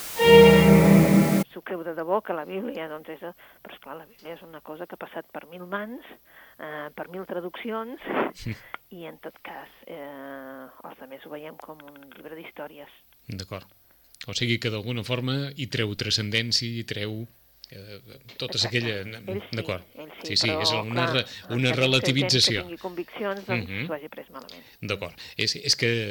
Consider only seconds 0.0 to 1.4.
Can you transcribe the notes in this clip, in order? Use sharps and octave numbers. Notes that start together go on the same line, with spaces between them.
D#2 C#3 E3 G3 A#4